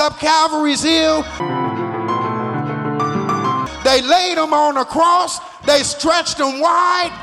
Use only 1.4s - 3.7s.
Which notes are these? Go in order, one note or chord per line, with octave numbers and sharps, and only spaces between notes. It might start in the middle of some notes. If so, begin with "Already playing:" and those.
Already playing: D3 F3 C4 B5
C3
A2
F3
A2
B2 C6
A3
B2
D3
A3
D3
A2 D6
G3
A2 D6
C3 C6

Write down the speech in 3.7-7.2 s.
They laid him on a cross. They stretched him wide.